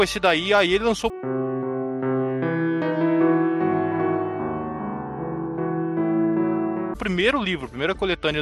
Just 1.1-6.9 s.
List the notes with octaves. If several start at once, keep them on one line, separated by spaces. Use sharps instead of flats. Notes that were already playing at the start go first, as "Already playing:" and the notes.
Already playing: F#4
C3
C3
C3
E3
E3 D#4
E4
E3 F#4
G#1 F#4
E4
D#3 F#4
D#2
C#2
E3
E3 F#4
A2 E4
F#3 E4
F#3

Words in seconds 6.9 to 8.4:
o primeiro livro, primeira coletânea